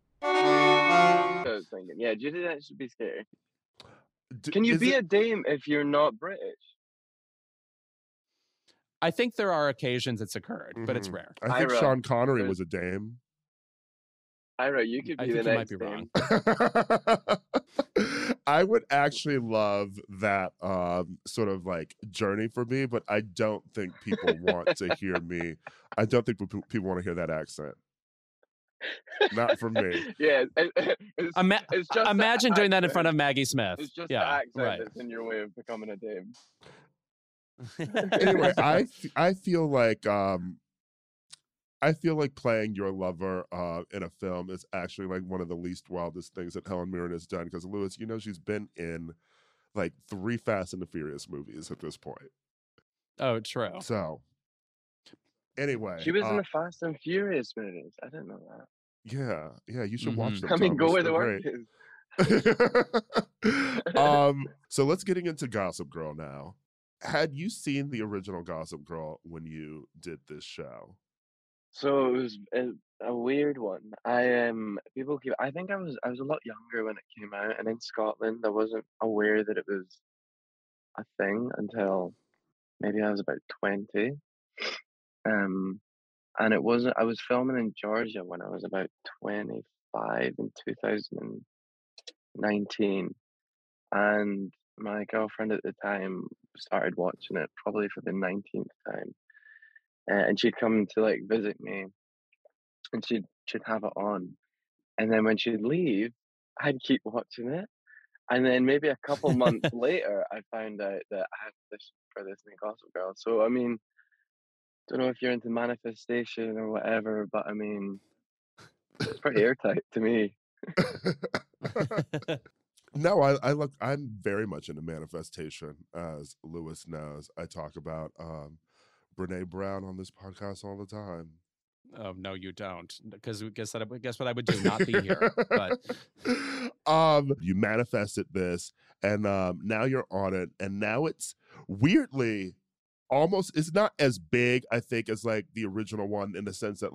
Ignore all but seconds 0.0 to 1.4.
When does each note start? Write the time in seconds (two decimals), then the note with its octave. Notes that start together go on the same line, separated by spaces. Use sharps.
0.23 D4 F#4
0.34 D#4
0.43 D3 D4
0.56 F#4
0.88 F3 F4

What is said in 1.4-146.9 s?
what I was thinking. Yeah, Judi Dench should be scary. D- Can you be it- a dame if you're not British? I think there are occasions it's occurred, but it's Mhm. rare. I think Ira, Sean Connery was a dame. Ira, you could be think the you next might be dame. wrong. I would actually love that um, sort of like journey for me, but I don't think people want to hear me. I don't think people people want to hear that accent. Not for me. yeah, it- it's, Ima- it's just imagine doing that in front of Maggie Smith. It's just yeah, the accent right. that's in your way of becoming a dame. Anyway, I f- I feel like um, I feel like playing your lover uh, in a film is actually like one of the least wildest things that Helen Mirren has done. Because Louis, you know, she's been in like three Fast and the Furious movies at this point. oh, true. So, anyway, She was uh, in the Fast and Furious movies. I didn't know that. yeah, yeah. You should watch Mhm. them. I mean, go where the They're work is. um, so let's getting into Gossip Girl now. Had you seen the original Gossip Girl when you did this show? So it was a, a weird one. I um people keep. I think I was I was a lot younger when it came out, and in Scotland I wasn't aware that it was a thing until maybe I was about twenty. Um, and it wasn't. I was filming in Georgia when I was about twenty five in two thousand and nineteen, and my girlfriend at the time started watching it probably for the nineteenth time uh, and she'd come to like visit me and she'd she'd have it on and then when she'd leave i'd keep watching it and then maybe a couple months later, I found out that I had auditioned for this new Gossip Girl. So I mean, don't know if you're into manifestation or whatever, but I mean, it's pretty airtight to me. no, I, I look. I'm very much into manifestation, as Louis knows. I talk about um, Brene Brown on this podcast all the time. Oh no, you don't, because guess that guess what I would do? Not be here. but um, you manifested this, and um, now you're on it, and now it's weirdly almost. It's not as big, I think, as like the original one in the sense that